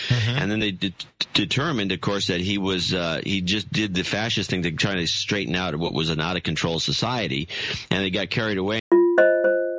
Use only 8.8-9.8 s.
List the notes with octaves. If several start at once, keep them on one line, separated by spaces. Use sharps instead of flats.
F4
C5 D#5
C5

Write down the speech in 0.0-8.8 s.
And then they de- determined, of course, that he was uh, he just did the fascist thing to try to straighten out what was an out of control society, and they got carried away.